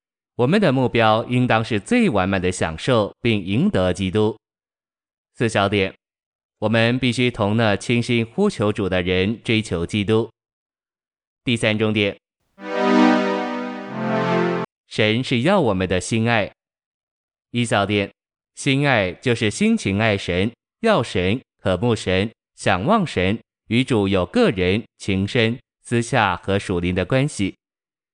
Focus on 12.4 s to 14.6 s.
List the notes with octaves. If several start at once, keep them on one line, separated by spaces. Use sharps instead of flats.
G3 B3 D#4
C3 F3 A3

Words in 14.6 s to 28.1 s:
神是要我们的心爱。一小点，心爱就是心情爱神，要神，渴慕神，想望神，与主有个人、情深、私下和属灵的关系。